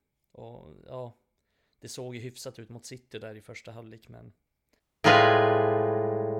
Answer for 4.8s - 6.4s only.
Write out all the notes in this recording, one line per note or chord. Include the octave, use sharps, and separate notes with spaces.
A2 G3 G#3 F4 B4 G#5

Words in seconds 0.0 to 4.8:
och ja, det såg ju hyfsat ut mot City där i första halvlek men